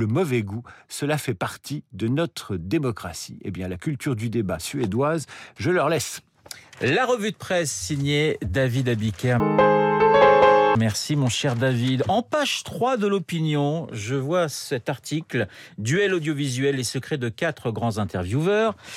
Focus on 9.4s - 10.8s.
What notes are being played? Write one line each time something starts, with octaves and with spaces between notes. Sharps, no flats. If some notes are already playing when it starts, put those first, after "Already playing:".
Already playing: D#3 G#3 A4
G#4 C5
A4
C#5
G#4 C5
G#4 C5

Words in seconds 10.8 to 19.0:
Merci mon cher David. En page 3 de l'opinion, je vois cet article Duel audiovisuel et secrets de quatre grands intervieweurs.